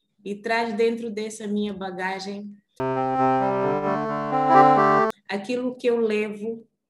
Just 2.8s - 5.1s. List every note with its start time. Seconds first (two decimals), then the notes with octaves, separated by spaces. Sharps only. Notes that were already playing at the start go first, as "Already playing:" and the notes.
Already playing: C3
2.95 C4
3.18 C3
3.41 G3
3.62 D3
3.85 A3
4.08 D3
4.31 C4
4.49 E4
4.53 D3 G4
4.76 A3 G4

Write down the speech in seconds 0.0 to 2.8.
e traz dentro dessa minha bagagem